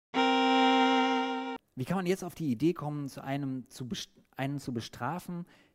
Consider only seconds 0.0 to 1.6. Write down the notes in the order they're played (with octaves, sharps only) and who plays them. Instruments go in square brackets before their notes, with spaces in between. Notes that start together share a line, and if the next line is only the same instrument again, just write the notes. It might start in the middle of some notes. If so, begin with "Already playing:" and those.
[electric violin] C4 A#4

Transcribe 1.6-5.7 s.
wie kann man jetzt auf die Idee kommen, zu einem zu einen zu bestrafen,